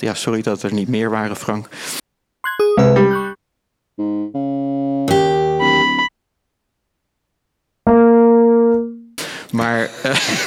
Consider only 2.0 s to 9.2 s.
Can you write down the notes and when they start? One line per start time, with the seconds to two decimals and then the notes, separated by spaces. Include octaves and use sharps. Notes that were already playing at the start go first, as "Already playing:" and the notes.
2.44 C6 F#6 G#6
2.59 G#4 D#6
2.77 C2 G#3 B4
2.96 G3
3.11 C#6 F#6 G6
3.98 G#2
4.34 C#3
5.08 D#2 G4
5.60 D1 B5
7.87 A#3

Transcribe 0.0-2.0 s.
Ja, sorry dat er niet meer waren, Frank.